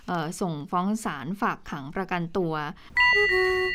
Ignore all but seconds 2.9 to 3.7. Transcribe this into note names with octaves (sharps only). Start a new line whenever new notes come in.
B5 B6 F7
G#4
F#4 A#6